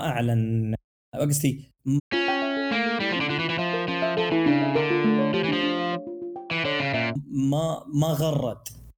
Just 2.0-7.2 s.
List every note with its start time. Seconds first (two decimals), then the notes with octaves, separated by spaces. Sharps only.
2.13 C#4 F4
2.28 G5
2.42 E5
2.57 A4
2.71 A3 A#3
2.86 A4
3.00 G3 E4
3.11 F3
3.16 D3 C#4
3.30 D3 F4
3.39 E3
3.44 F4
3.49 E3
3.59 F3 E5
3.73 A#4
3.88 F3 C#4
4.02 E5
4.17 F3 A4
4.31 E3 E4
4.46 C#3 D4
4.62 E5
4.75 D3 A#4
4.90 F4
5.04 A3
5.19 C#5
5.34 F3 G4
5.44 E3
5.48 F3 D4
5.63 D4
5.78 F5
5.93 C#5
6.07 F4
6.22 F4
6.36 G5
6.50 E3 E5
6.65 D3 C#5
6.80 C#3 C#4
6.94 A#2 E5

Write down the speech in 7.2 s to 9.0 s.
ما ما غرد